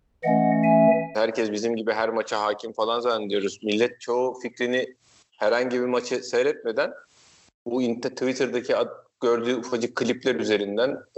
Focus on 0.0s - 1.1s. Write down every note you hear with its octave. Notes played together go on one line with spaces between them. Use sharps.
E3 A3 C#4 D#5 F#5
E5 G#5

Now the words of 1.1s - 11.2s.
Herkes bizim gibi her maça hakim falan zannediyoruz. Millet çoğu fikrini herhangi bir maçı seyretmeden bu Twitter'daki gördüğü ufacık klipler üzerinden